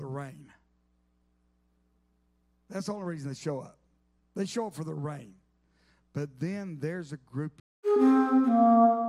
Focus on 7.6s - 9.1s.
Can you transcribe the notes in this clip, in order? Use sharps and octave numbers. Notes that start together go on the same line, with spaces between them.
G#4
C4
C4
A#3